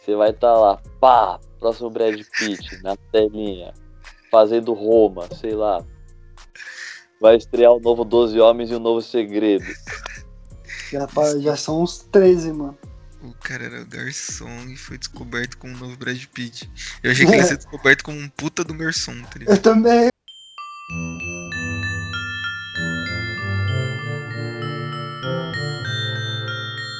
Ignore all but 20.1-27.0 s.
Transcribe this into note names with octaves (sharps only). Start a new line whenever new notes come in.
G7
D6
E2 E7
F2 E7
E2 G2 A6
A6
F6
F6
E2 G2 A6
F2 A2 C7
G2 A#2 D6
A2 C3 G7
A#2 D3 D6
A#2 D3 A#6
E6
E6
C3 E3 F6
A#2 D3 A#6
A2 C3 G6
G6
F6
A#6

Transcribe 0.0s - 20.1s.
você vai estar lá, pá, próximo Brad Pitt, na telinha, fazendo Roma, sei lá. Vai estrear o novo Doze Homens e o Novo Segredo. Já, já são uns 13, mano. O cara era garçom e foi descoberto como um novo Brad Pitt. Eu achei que ele ia ser descoberto como um puta do garçom, tá ligado? Eu também,